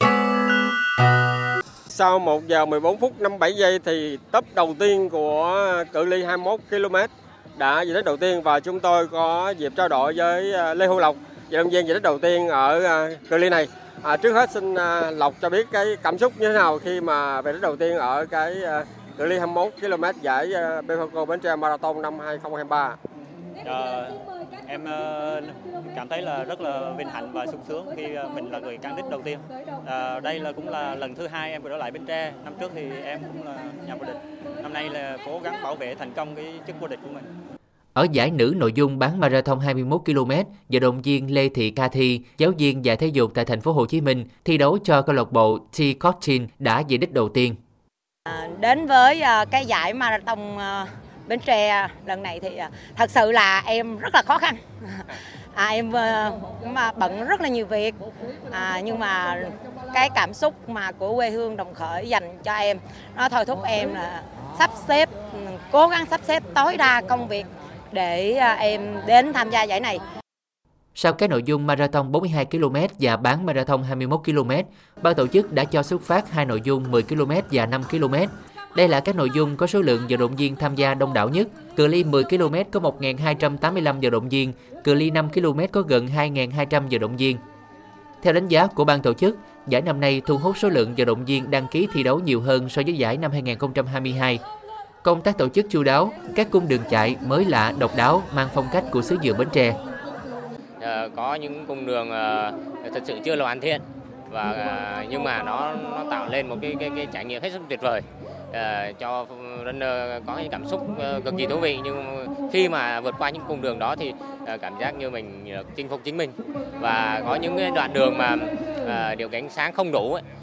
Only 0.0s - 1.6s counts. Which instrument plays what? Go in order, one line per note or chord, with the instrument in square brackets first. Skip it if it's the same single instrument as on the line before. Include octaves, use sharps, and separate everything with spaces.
[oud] G#3 B3 C#5 [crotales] D6 E6 B6
[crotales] E6 F#6 F7
[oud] B2 F#4 [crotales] D#6 B6